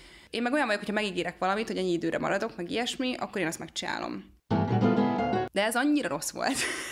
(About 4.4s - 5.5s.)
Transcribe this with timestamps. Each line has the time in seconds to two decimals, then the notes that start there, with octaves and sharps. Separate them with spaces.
4.50 G2 E3 A3 B3 E4
4.68 A#2 D3 G3 F#4
4.81 G3 B3 E4 F4 G4 A4
4.96 D3 G#3 B3 E4 G4
5.18 D2 F5
5.33 F#4 C#5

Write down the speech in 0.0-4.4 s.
Én meg olyan vagyok, hogyha megígérek valamit, hogy ennyi időre maradok, meg ilyesmi, akkor én azt megcsinálom.